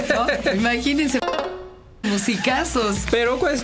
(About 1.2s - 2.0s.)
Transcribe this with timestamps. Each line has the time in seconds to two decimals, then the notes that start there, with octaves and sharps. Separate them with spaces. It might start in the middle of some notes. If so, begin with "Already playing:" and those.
1.22 F4
1.28 C5
1.33 D#4
1.39 C#4
1.44 F#4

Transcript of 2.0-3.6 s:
musicazos. Pero pues